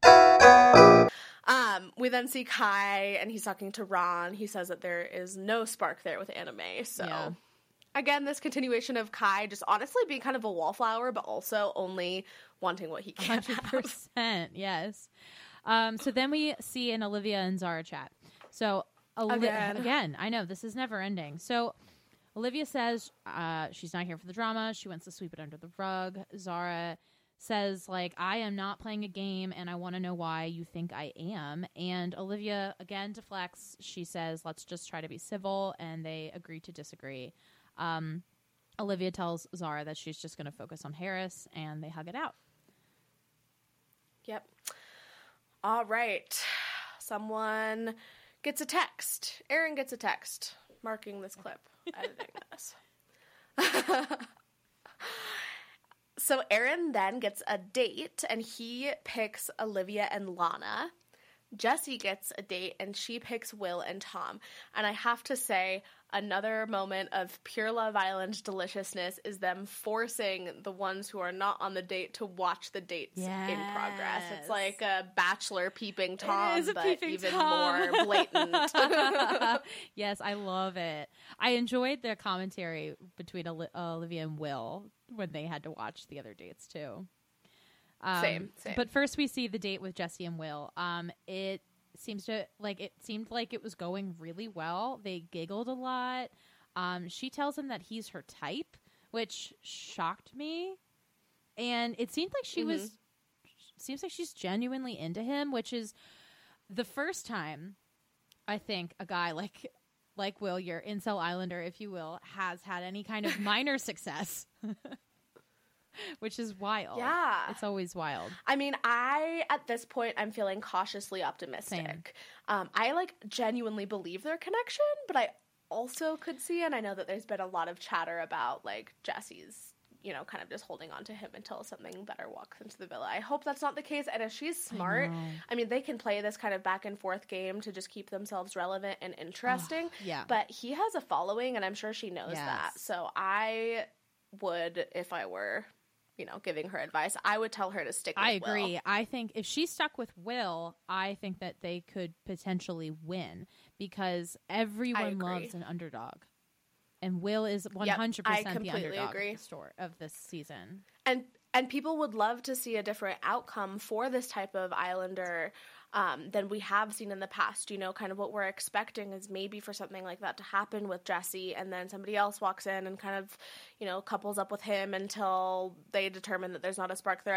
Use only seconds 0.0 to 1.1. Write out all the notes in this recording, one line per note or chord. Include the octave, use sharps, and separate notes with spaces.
E4 F#4 B4 F5 A5
B3 B4 C#5 G5
A#1 G4 B4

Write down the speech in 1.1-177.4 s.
Um, we then see Kai and he's talking to Ron. He says that there is no spark there with Anna May. So Yeah. again, this continuation of Kai just honestly being kind of a wallflower, but also only wanting what he can. Hundred have. percent, yes. Um, so then we see an Olivia and Zara chat. So Oli- Again. again, I know this is never ending. So Olivia says uh, she's not here for the drama. She wants to sweep it under the rug. Zara says like I am not playing a game, and I want to know why you think I am. And Olivia again deflects. She says let's just try to be civil, and they agree to disagree. Um, Olivia tells Zara that she's just going to focus on Haris, and they hug it out. Yep. All right. Someone gets a text. Aaron gets a text marking this clip, editing this. so Aaron then gets a date and he picks Olivia and Lana. Jessie gets a date and she picks Will and Tom. And I have to say, another moment of pure Love Island deliciousness is them forcing the ones who are not on the date to watch the dates in progress. It's like a bachelor peeping Tom, but even Tom. more blatant. yes, I love it. I enjoyed the commentary between Olivia and Will when they had to watch the other dates too. Um, Same, same. But first, we see the date with Jessie and Will. Um, it seems to like it seemed like it was going really well. They giggled a lot. Um, she tells him that he's her type, which shocked me. And it seemed like she was seems like she's genuinely into him, which is the first time I think a guy like like Will, your incel islander, if you will, has had any kind of minor success. Which is wild. Yeah. It's always wild. I mean, I at this point I'm feeling cautiously optimistic. Um, I like genuinely believe their connection, but I also could see, and I know that there's been a lot of chatter about like Jessie's, you know, kind of just holding on to him until something better walks into the villa. I hope that's not the case, and if she's smart, I, mean, they can play this kind of back and forth game to just keep themselves relevant and interesting. yeah. but he has a following, and I'm sure she knows Yes. that. So I would, if I were. You know, giving her advice, I would tell her to stick. with I Will. agree. I think if she stuck with Will, I think that they could potentially win because everyone loves an underdog. And Will is 100% I the underdog agree. of this season. and and people would love to see a different outcome for this type of islander um, than we have seen in the past you know kind of what we're expecting is maybe for something like that to happen with jessie and then somebody else walks in and kind of you know couples up with him until they determine that there's not a spark there